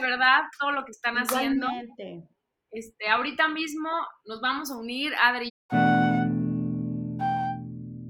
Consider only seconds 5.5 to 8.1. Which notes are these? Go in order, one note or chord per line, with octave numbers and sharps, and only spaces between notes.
E2 B2 A3 D4 F#5
G5